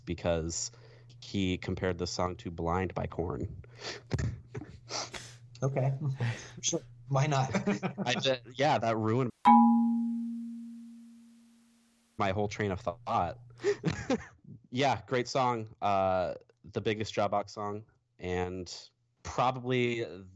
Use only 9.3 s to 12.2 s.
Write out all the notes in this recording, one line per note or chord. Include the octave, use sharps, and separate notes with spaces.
A#3 G#5 B5